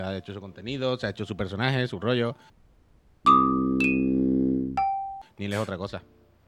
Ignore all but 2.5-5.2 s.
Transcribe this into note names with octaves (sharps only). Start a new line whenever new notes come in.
C2 D6 D#6
D#7 E7
G5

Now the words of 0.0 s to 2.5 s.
Ha hecho su contenido, se ha hecho su personaje, su rollo.